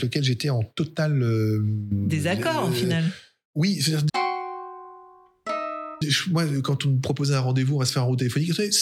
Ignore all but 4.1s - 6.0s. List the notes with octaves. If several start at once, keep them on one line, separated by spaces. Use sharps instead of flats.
F#4 G5 C6 C#6
D#4 E5